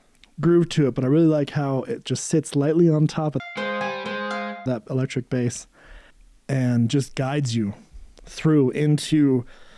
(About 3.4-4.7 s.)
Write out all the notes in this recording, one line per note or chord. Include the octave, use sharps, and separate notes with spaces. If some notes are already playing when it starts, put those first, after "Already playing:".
Already playing: F5
G#3 C5
G3 G#5
G#3 C5
F5